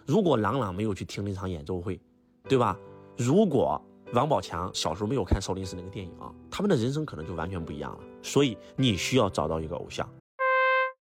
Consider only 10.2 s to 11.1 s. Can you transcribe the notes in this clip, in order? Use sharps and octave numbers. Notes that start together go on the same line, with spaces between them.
C5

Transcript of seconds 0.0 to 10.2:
如果郎朗没有去听那场演奏会，对吧？如果。王宝强小时候没有看少林寺那个电影啊，他们的人生可能就完全不一样了。所以你需要找到一个偶像。